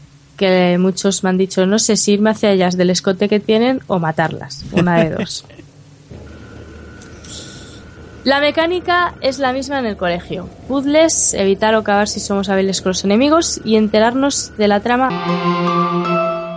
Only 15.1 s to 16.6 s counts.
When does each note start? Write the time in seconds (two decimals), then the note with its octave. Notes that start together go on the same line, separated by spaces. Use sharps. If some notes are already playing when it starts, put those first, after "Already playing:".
Already playing: F3 G4
15.28 C5
15.67 D6
16.05 E5